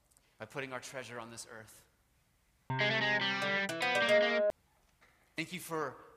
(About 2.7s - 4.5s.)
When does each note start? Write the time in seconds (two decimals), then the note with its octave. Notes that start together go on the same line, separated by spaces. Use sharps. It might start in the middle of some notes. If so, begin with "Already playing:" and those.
Already playing: C3
2.81 G#3
2.91 A3
3.02 G#3
3.21 G3
3.42 D3
3.69 E3
3.82 F3 B3
3.95 G3
4.02 A#3
4.09 G#3
4.22 A#3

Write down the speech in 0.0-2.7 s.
by putting our treasure on this earth.